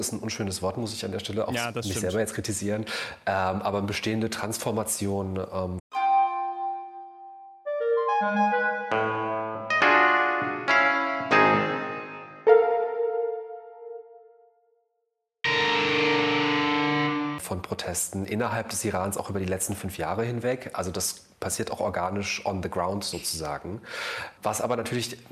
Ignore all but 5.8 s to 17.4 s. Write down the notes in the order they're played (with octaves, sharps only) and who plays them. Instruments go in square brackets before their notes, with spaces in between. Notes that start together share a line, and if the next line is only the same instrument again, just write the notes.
[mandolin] F4 G5 C6 D#6
[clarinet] D5
A#4
C6
G#5
G#3
G#5
B4
[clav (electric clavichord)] A2
D#5
D4 F4 F#4 G#4
C#4 E4 F5
G#1 C4 D#4 G#4 A5
[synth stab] A4 A#4 F5
[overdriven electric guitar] D3 A#4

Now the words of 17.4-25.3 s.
von Protesten innerhalb des Irans auch über die letzten fünf Jahre hinweg. Also das passiert auch organisch on the ground sozusagen. Was aber natürlich